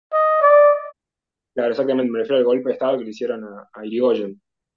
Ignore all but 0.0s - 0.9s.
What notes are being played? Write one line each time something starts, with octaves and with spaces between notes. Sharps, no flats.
D#5
D5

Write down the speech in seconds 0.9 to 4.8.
Claro, exactamente, me refiero al golpe de Estado que le hicieron a, Irigoyen